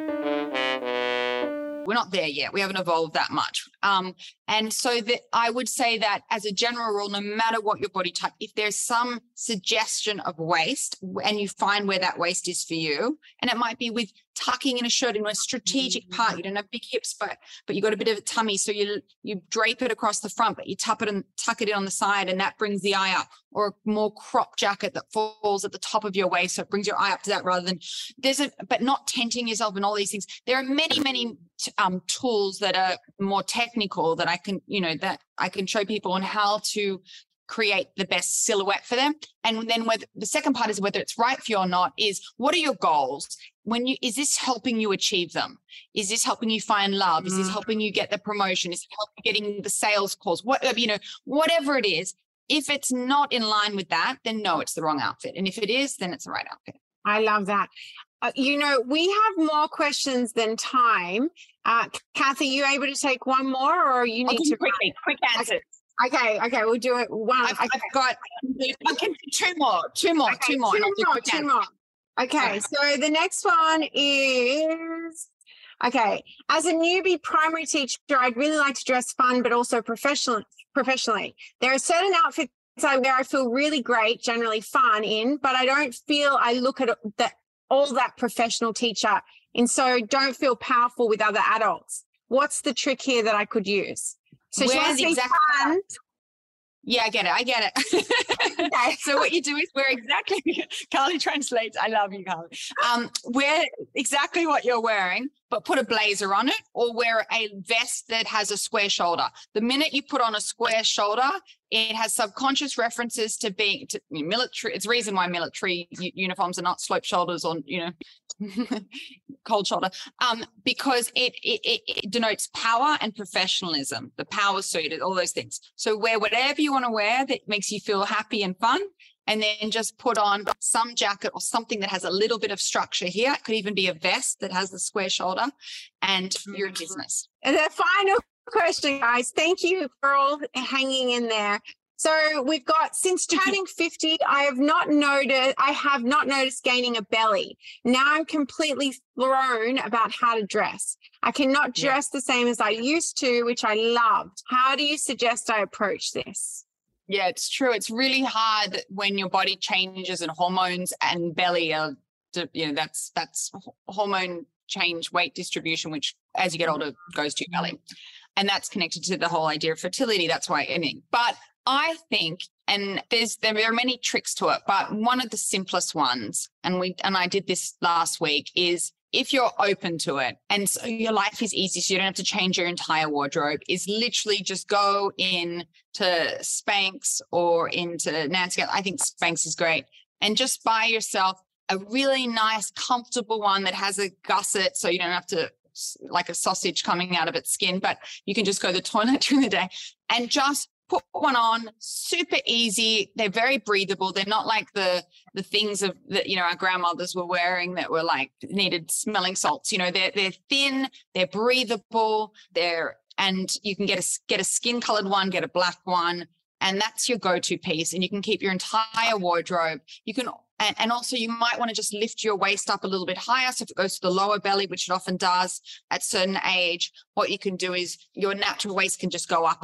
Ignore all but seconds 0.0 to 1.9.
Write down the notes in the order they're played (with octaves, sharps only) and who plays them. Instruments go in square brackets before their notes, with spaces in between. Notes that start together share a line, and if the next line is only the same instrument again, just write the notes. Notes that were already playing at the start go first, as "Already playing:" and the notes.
Already playing: [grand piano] D#4
D4
[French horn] D3
C3
B2
[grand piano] D4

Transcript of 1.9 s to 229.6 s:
We're not there yet. We haven't evolved that much. Um, and so that I would say that as a general rule, no matter what your body type, if there's some suggestion of waist and you find where that waist is for you, and it might be with tucking in a shirt in a strategic part. You don't have big hips, but but you got a bit of a tummy, so you you drape it across the front, but you tuck it and tuck it in on the side, and that brings the eye up. Or a more crop jacket that falls at the top of your waist, so it brings your eye up to that rather than there's a but not tenting yourself and all these things. There are many many um, tools that are more technical that I can you know that I can show people on how to create the best silhouette for them. And then whether the second part is whether it's right for you or not is what are your goals? When you, is this helping you achieve them? Is this helping you find love? Is this mm. helping you get the promotion? Is it helping getting the sales calls? What, you know, whatever it is, if it's not in line with that, then no, it's the wrong outfit. And if it is, then it's the right outfit. I love that. Uh, you know, we have more questions than time. Uh, Kathy, are you able to take one more or you need to quick, quick answers? Okay, okay, we'll do it one. I've, okay. I've got I can two more, two more, okay, two more, two more, two more. Okay, so the next one is okay. As a newbie primary teacher, I'd really like to dress fun, but also professional professionally. There are certain outfits I wear I feel really great, generally fun in, but I don't feel I look at that all that professional teacher, and so don't feel powerful with other adults. What's the trick here that I could use? So Where's she exactly fun. Yeah, I get it. I get it. okay. so what you do is wear exactly Carlii translates. I love you, Carlii. Um, wear exactly what you're wearing, but put a blazer on it or wear a vest that has a square shoulder. The minute you put on a square shoulder, it has subconscious references to being to military. It's the reason why military uniforms are not slope shoulders on, you know, cold shoulder, um, because it, it, it denotes power and professionalism, the power suit, all those things. So wear whatever you want to wear that makes you feel happy and fun. And then just put on some jacket or something that has a little bit of structure here. It could even be a vest that has the square shoulder and your mm-hmm. business. And the final question, guys. Thank you for all hanging in there. So we've got since turning 50, I have not noticed, I have not noticed gaining a belly. Now I'm completely thrown about how to dress. I cannot dress yeah. the same as I used to, which I loved. How do you suggest I approach this? Yeah, it's true. It's really hard when your body changes and hormones and belly are, you know, that's that's hormone change weight distribution, which as you get older goes to your belly. And that's connected to the whole idea of fertility. That's why I mean, but I think, and there's there are many tricks to it, but one of the simplest ones, and we and I did this last week, is if you're open to it and so your life is easy, so you don't have to change your entire wardrobe, is literally just go in to Spanx or into Nancy. I think Spanx is great. And just buy yourself a really nice, comfortable one that has a gusset so you don't have to like a sausage coming out of its skin, but you can just go to the toilet during the day and just put one on super easy. They're very breathable. They're not like the the things of that you know our grandmothers were wearing that were like needed smelling salts. You know they're they're thin they're breathable they're and you can get a get a skin colored one get a black one and that's your go-to piece. And you can keep your entire wardrobe. You can and, and also you might want to just lift your waist up a little bit higher. So if it goes to the lower belly which it often does at certain age what you can do is your natural waist can just go up